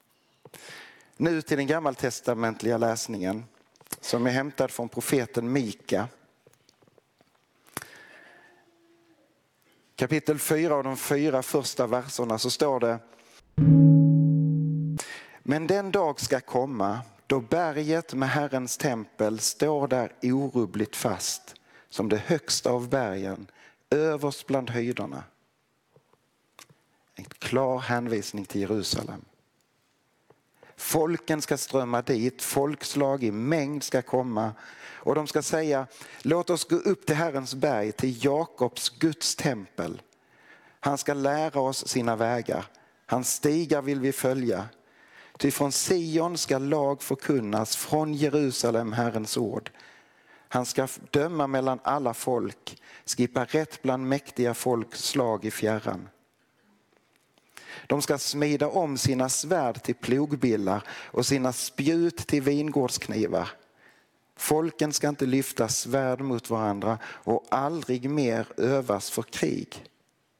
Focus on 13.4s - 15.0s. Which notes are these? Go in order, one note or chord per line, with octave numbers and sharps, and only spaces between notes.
D#3 C#4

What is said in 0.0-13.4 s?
Nu till den gammaltestamentliga läsningen som är hämtad från profeten Mika. Kapitel 4 och de fyra första verserna så står det